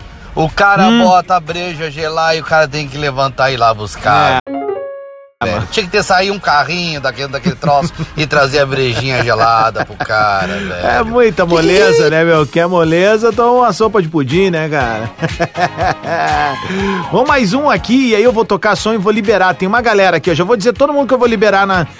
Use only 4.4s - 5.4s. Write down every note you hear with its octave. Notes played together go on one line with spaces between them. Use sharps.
C#4
F5
G#4
G4
C#5